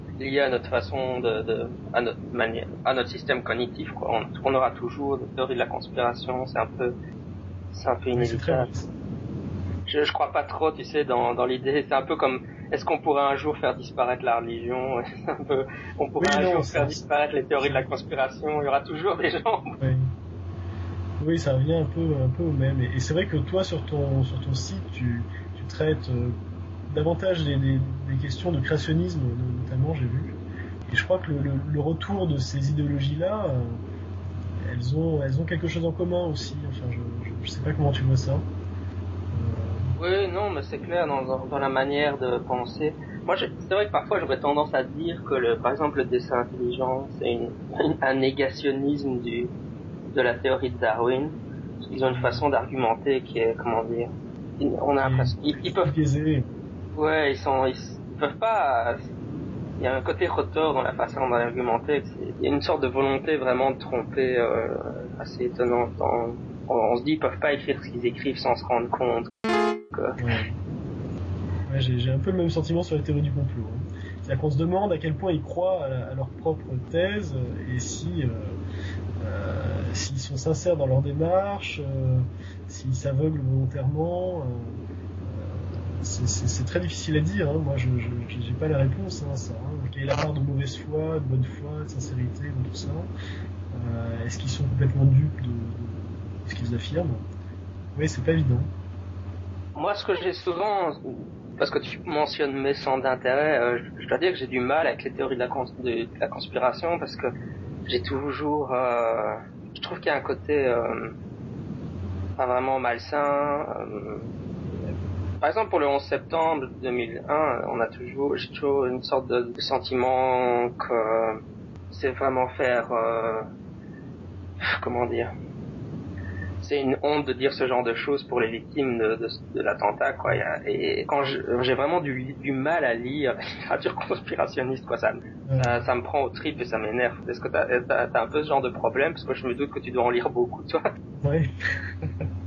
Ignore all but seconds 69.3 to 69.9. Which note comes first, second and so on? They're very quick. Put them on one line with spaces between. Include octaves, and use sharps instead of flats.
A3 F4 G#4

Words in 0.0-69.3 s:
lié à notre façon de, de, à notre manière, à notre système cognitif, quoi. On, on aura toujours des théories de la conspiration, c'est un peu, c'est un peu inévitable. Je, je crois pas trop, tu sais, dans, dans l'idée. C'est un peu comme, est-ce qu'on pourrait un jour faire disparaître la religion? Un peu, on pourrait un jour faire disparaître les théories de la conspiration. Il y aura toujours des gens. Oui. Oui, ça revient un peu, un peu au même. Et, c'est vrai que toi, sur ton, sur ton site, tu, tu traites euh, davantage des, des, des, questions de créationnisme, notamment, j'ai vu. Et je crois que le, le, le retour de ces idéologies-là, euh, elles ont, elles ont quelque chose en commun aussi. Enfin, je, je, je sais pas comment tu vois ça. Oui, non, mais c'est clair dans, dans, la manière de penser. Moi, c'est vrai que parfois j'aurais tendance à dire que, le, par exemple, le dessin intelligent, c'est un négationnisme du, de la théorie de Darwin. Ils ont une façon d'argumenter qui est, comment dire, on a l'impression, ils, ils, peuvent, ouais, ils sont, ils, peuvent pas. Il y a un côté rotor dans la façon d'argumenter. Il y a une sorte de volonté vraiment de tromper euh, assez étonnante. On, se dit, ils peuvent pas écrire ce qu'ils écrivent sans se rendre compte